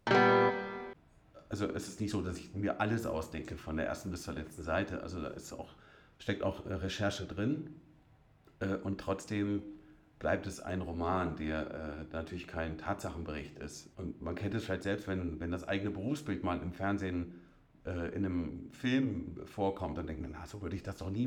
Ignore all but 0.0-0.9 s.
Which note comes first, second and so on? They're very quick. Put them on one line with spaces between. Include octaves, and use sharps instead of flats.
A#2 G3 B3